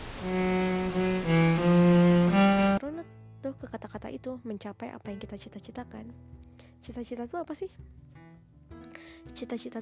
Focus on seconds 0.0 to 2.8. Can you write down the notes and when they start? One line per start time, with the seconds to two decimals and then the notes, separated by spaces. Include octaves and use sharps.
0.22 F#3
0.92 F#3
1.27 E3
1.61 F3
2.31 G3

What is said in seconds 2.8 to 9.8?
runut tuh ke kata-kata itu mencapai apa yang kita cita-citakan. Cita-cita itu apa sih? Cita-cita